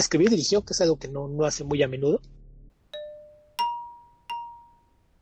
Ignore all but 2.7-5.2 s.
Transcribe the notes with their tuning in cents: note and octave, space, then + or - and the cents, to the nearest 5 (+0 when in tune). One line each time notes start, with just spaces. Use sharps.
D5 +35
A#5 +35
A#5 +20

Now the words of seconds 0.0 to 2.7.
escribió y dirigió, que es algo que no, no hace muy a menudo.